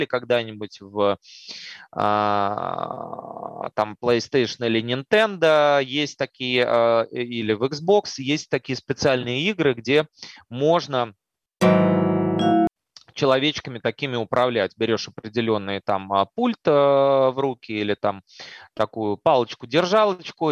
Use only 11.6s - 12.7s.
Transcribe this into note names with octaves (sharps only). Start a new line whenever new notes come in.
G#2 D#3 E3 F#3
A3 E4 F#4 F5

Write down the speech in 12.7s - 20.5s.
человечками такими управлять. Берешь определенный там а, пульт э, в руки или там такую палочку-держалочку